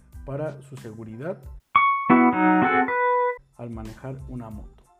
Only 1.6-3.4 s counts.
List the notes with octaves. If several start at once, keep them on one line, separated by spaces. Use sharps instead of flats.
C#6
B3 E4 F#4
F#3 D#4
C4 F#4 G#4 A4 F#5
B4